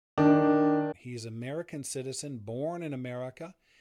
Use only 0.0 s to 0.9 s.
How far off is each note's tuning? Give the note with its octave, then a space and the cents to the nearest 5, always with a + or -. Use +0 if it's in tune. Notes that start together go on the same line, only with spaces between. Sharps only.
D#3 +0 D4 +0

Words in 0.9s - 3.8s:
He's an American citizen, born in America